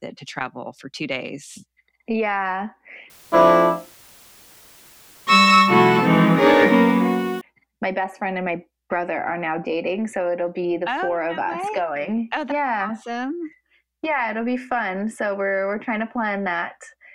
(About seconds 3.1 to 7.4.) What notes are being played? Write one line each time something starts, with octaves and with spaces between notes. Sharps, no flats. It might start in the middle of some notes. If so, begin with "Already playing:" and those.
F3 A3 C4 D4 E4
G3 C#6 E6 A#6
C3 F3 A3 E4 F#4 A4
E3 F3 G#3 C4 D#4
B3 D4 D#4 G#4 A#4 C#5
F#3 A#3 B3 C#4 A#4
F#4